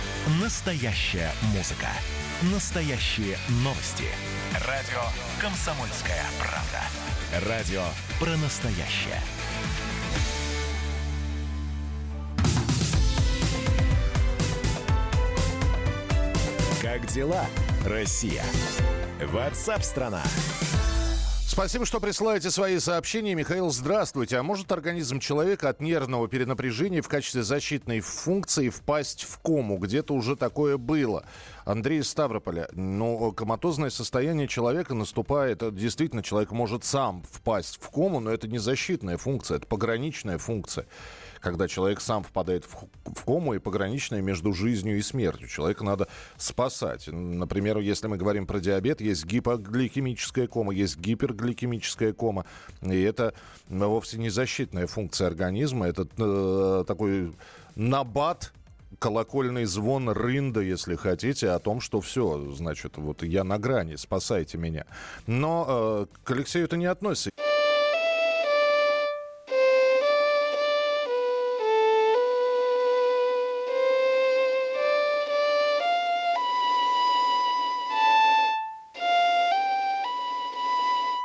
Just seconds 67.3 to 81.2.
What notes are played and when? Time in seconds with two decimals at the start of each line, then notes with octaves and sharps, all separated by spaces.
67.41 D5
67.93 E5
68.46 D5
69.51 C5
70.04 D5
70.57 D5
71.09 B4
71.62 A4
72.14 B4
73.72 C5
74.77 D5
75.30 D5
75.83 F5
76.35 B5
77.93 A5
78.99 F5
79.51 G5
80.04 B5
80.56 B5